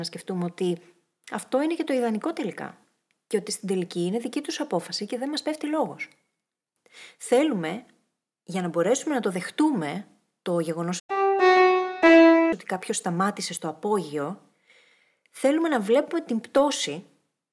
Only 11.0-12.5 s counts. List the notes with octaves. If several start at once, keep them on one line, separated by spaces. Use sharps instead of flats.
G4
F#4
E4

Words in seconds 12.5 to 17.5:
ότι κάποιος σταμάτησε στο απόγειο, θέλουμε να βλέπουμε την πτώση